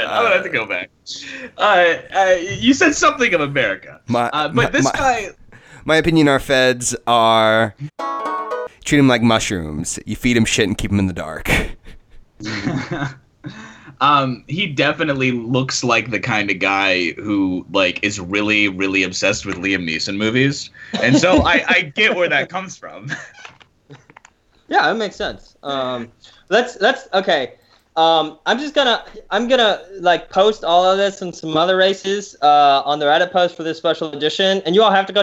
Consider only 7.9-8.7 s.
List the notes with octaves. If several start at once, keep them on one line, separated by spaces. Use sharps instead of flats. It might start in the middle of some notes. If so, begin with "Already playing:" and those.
B2 C#4 E4
A3
D#4 F#4
A3
B4 D#5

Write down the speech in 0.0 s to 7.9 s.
I'm gonna have to go back. Uh, uh, you said something of America. my, Uh, but my- this my- guy, my opinion, our feds are